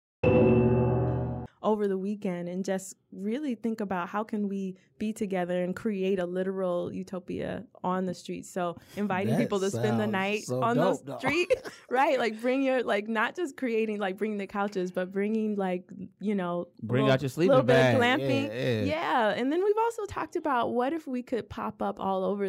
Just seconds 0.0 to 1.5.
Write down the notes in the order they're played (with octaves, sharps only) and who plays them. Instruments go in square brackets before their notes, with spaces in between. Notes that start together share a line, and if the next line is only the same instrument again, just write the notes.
[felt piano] A1 D#2 B2 B4 E7